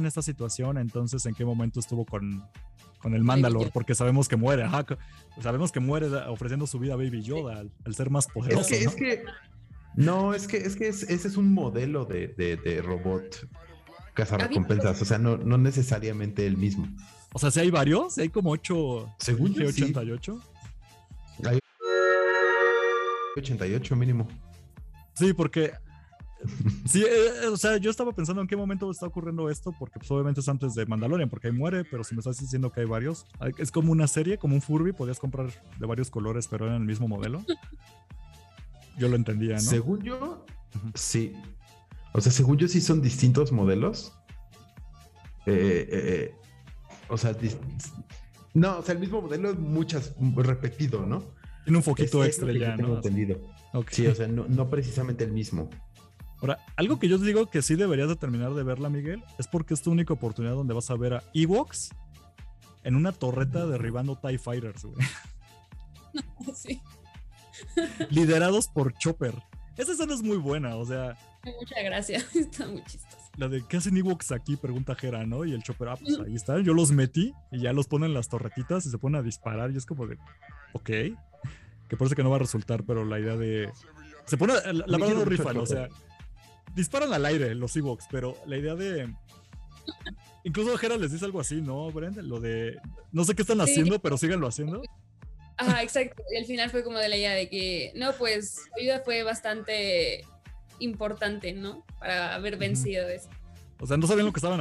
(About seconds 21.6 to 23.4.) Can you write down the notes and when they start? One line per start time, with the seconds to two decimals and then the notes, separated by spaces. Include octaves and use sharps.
21.80 F#4 A#4 C#5 E6
22.28 E6
22.42 D#6
22.54 D6